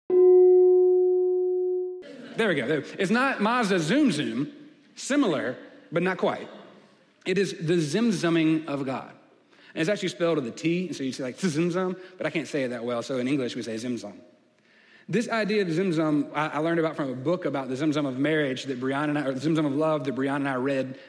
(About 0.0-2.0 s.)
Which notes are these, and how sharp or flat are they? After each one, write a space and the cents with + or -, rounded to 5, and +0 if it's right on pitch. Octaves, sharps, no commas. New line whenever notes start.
F#4 -25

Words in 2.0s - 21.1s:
There we go. It's not Mazda Zoom Zoom, similar, but not quite. It is the zimzumming of God. And it's actually spelled with a T, and so you say like zimzum, but I can't say it that well, so in English we say zimzum. This idea of zimzum, I, I learned about from a book about the zimzum of marriage that Brianna and I, or the zimzum of love that Brianna and I read